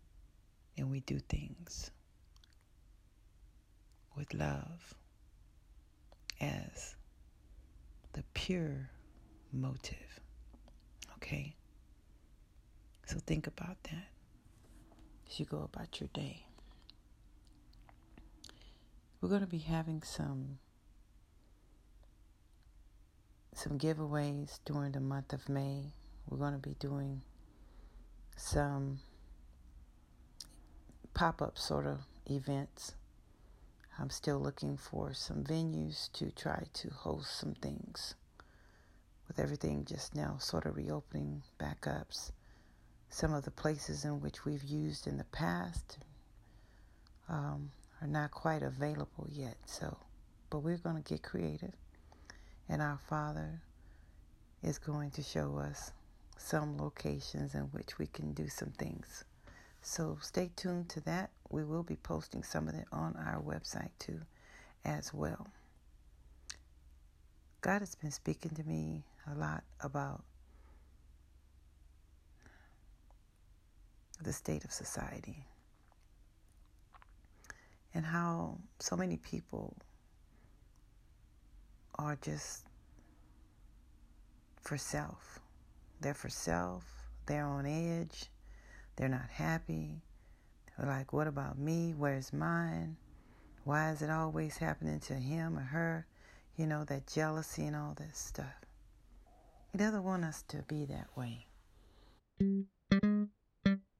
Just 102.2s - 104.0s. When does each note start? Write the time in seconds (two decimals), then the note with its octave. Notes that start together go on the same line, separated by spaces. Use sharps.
102.40 G3
102.92 G3
103.03 G#3
103.66 G3